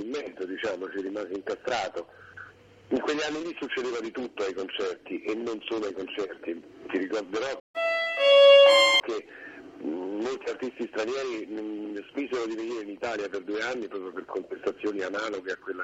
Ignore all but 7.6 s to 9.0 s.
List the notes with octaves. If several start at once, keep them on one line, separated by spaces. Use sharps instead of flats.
E5
C#5
C6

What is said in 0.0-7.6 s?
in mezzo, diciamo, ci rimasi incastrato. In quegli anni lì succedeva di tutto ai concerti e non solo ai concerti. Ti ricorderò